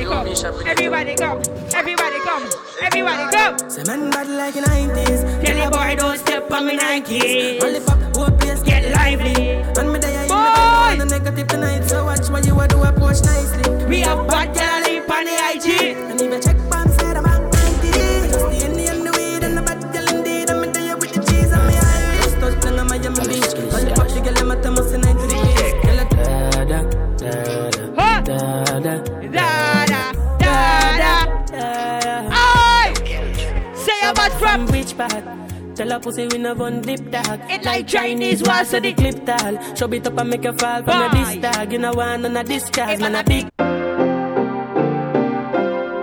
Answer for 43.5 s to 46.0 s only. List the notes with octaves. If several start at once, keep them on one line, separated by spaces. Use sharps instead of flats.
F2 F3 D4 F4 C5
C3 F3 C4 G4
C3 G3 A#3 G4 A#4
D3 F3 A#3 G4
C3 A#3 D4 G4
G3 C4 F4 C5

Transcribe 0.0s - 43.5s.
come. Everybody come. Everybody come. Everybody come. Say man bad like in 90s Tell a boy don't step on me Nikes. Only pop, whole place Get lively. When me there in me vibe, no wanna negative tonight So watch what you a do, approach nicely We have bad girl in the IG. And even check part? Tell a pussy we no one dip dog. It like Chinese wall, so the clip tall. Show it up and make you fall from a disc tag. You know one on a discharge, man a big